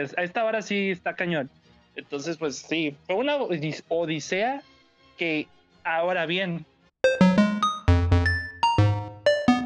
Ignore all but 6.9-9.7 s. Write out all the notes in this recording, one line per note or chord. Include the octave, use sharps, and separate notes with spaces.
C5
F#3
G#3
D#6
F2
F2
A6
A#5
G#2
D5
B3